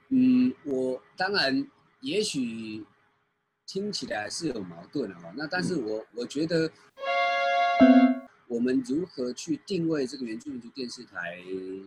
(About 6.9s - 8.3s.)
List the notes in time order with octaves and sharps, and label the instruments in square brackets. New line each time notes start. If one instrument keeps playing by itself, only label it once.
[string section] C#5 F5
[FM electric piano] B3 C4 E5